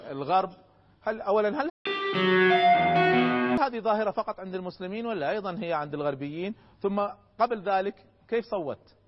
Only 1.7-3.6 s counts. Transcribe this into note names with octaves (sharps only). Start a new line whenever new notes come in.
G4
F#3
F5
E2
F#4
B2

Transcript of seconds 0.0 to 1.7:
الغرب. هل اولا هل